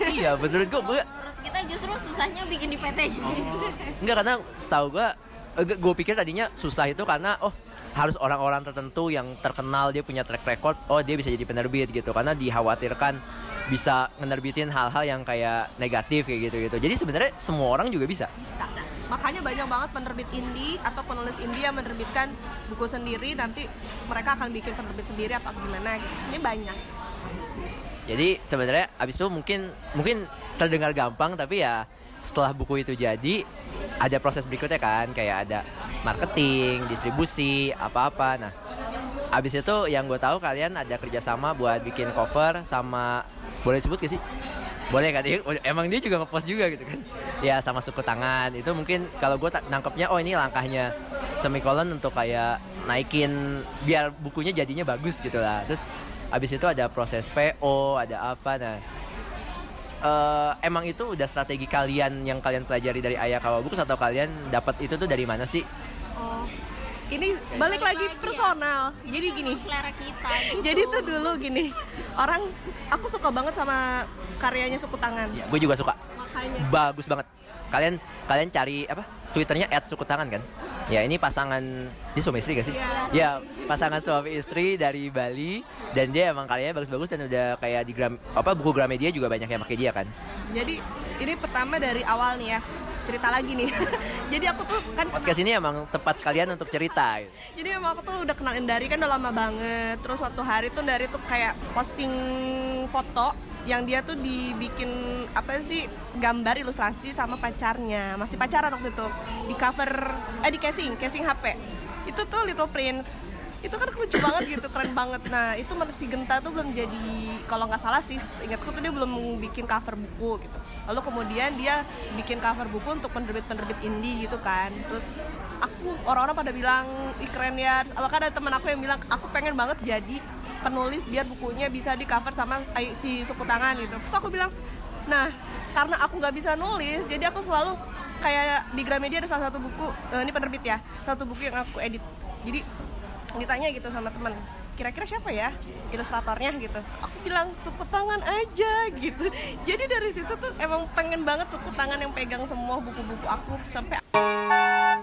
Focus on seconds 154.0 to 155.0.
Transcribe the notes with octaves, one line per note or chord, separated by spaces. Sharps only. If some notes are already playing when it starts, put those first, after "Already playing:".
G#3 A#5 C#6 D7
F#5 A5 A6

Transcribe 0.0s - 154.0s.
iya betul gue gue Menurut kita justru susahnya bikin di PT-nya. Enggak karena setahu gue gue pikir tadinya susah itu karena oh harus orang-orang tertentu yang terkenal dia punya track record oh dia bisa jadi penerbit gitu karena dikhawatirkan bisa menerbitin hal-hal yang kayak negatif kayak gitu gitu jadi sebenarnya semua orang juga bisa Bisa. Makanya banyak banget penerbit indie atau penulis indie yang menerbitkan buku sendiri nanti mereka akan bikin penerbit sendiri atau gimana gitu. Ini banyak. jadi sebenarnya abis itu mungkin mungkin terdengar gampang tapi ya setelah buku itu jadi ada proses berikutnya kan kayak ada marketing distribusi apa-apa. Nah abis itu yang gue tahu kalian ada kerjasama buat bikin cover sama boleh disebut gak sih? Boleh kan? Dia- emang dia juga ngepost juga gitu kan? Ya sama suku tangan. Itu mungkin kalau gue nangkepnya oh ini langkahnya semikolon untuk kayak naikin biar bukunya jadinya bagus gitu lah. Terus abis itu ada proses PO ada apa. Nah eh, emang itu udah strategi kalian yang kalian pelajari dari ayah Kawabukus atau kalian dapat itu tuh dari mana sih Oh. Ini balik lagi personal. Jadi gini. selera kita. Gitu. Jadi tuh dulu gini. Orang aku suka banget sama karyanya suku tangan. gue juga suka Makanya bagus banget kalian kalian cari apa twitternya suku tangan kan ya ini pasangan ini suami istri gak sih ya pasangan suami istri dari Bali dan dia emang karyanya bagus-bagus dan udah kayak di gram apa buku Gramedia juga banyak yang pakai dia kan Jadi ini pertama dari awal nih ya cerita lagi nih. Jadi aku tuh kan Podcast ini emang tepat kalian untuk cerita. gitu. jadi emang aku tuh udah kenalin dari kan udah lama banget. Terus waktu hari tuh dari tuh kayak posting foto yang dia tuh dibikin apa sih gambar ilustrasi sama pacarnya. Masih pacaran waktu itu. Di cover eh di casing casing HP itu tuh Little Prince. Itu kan lucu banget gitu keren banget. Nah itu si Genta tuh belum jadi kalau nggak salah sih ingatku tuh dia belum bikin cover buku gitu. Lalu kemudian dia bikin cover buku untuk penerbit-penerbit indie gitu kan. Terus aku orang-orang pada bilang Ih, keren ya. Bahkan ada teman aku yang bilang aku pengen banget jadi penulis biar bukunya bisa di cover sama si suku tangan gitu. Terus aku bilang nah karena aku nggak bisa nulis jadi aku selalu kayak di Gramedia ada salah satu buku eh, ini penerbit ya satu buku yang aku edit. Jadi ditanya gitu sama teman kira-kira siapa ya ilustratornya? Gitu. Aku bilang suku tangan aja gitu. Jadi dari situ tuh emang pengen banget suku tangan yang pegang semua buku-buku aku sampai